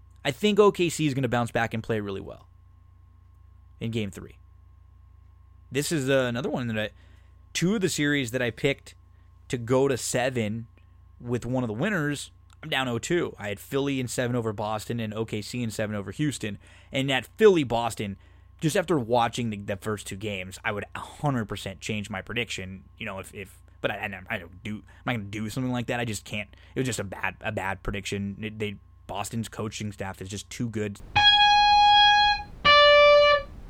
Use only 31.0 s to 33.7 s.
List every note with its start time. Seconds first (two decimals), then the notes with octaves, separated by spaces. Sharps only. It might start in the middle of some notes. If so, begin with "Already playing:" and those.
31.17 G#5
32.65 D5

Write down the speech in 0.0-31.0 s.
I think OKC is going to bounce back and play really well in game three. This is uh, another one that I, two of the series that I picked to go to seven with one of the winners, I'm down 0-2. I had Philly in seven over Boston and OKC in seven over Houston. And that Philly Boston, just after watching the, the first two games, I would 100% change my prediction. You know, if, if but I, I, don't do. I'm not gonna do something like that. I just can't. It was just a bad a bad prediction. It, they Boston's coaching staff is just too good.